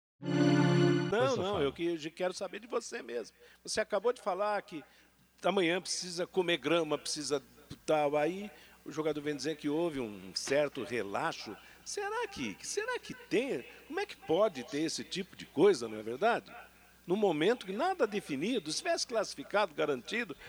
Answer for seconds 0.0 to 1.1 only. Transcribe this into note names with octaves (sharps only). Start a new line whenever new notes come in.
C#3 F3 D4 F4 F#6